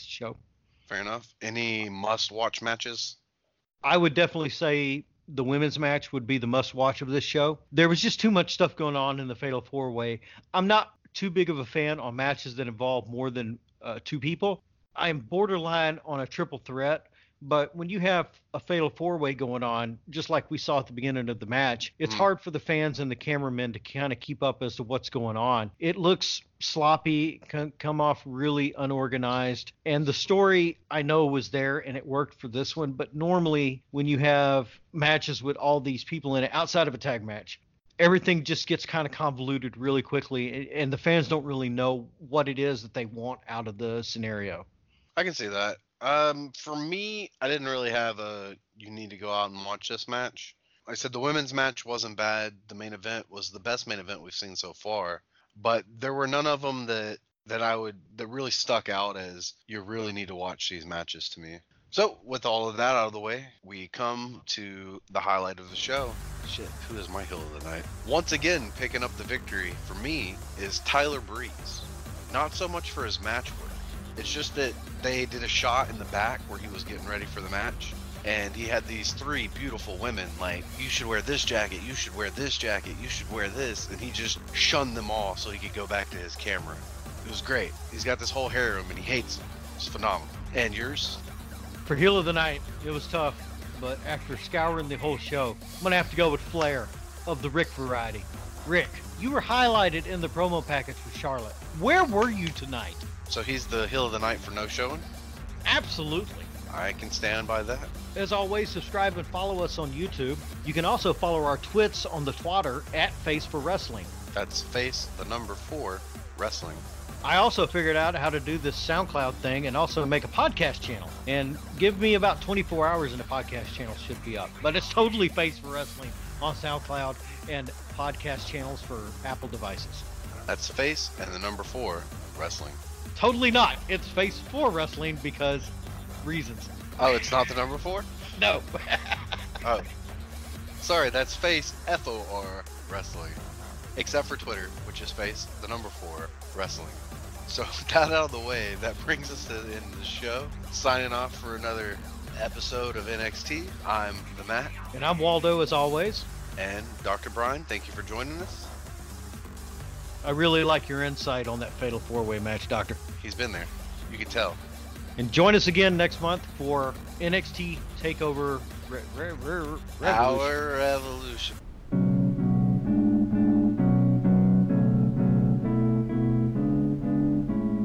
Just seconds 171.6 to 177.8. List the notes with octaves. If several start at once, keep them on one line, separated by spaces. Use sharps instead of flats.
C#2 B2 F#3 C#4
C#2 B2 F#3 C#4
A2 G#3 D4
A2 G#3 D4
B2 F#3 C#4
B2 F#3 C#4
C#2 B2 F#3 A3 C#4
C#2 B2 F#3 A3 C#4
B2 A3 E4
B2 A3 E4
C#3 G#3 B3 D4
C#3 G#3 B3 D4
A2 G#3 C#4 E4